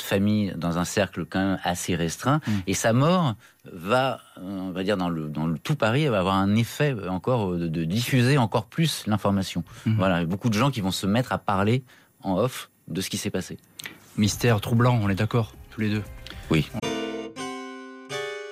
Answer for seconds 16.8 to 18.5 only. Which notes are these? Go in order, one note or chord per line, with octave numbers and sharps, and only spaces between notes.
C2 A3 A#4 B4 F5 D6
C4 G4 F#5
G4 G#4 D5 F#5 A5 C#6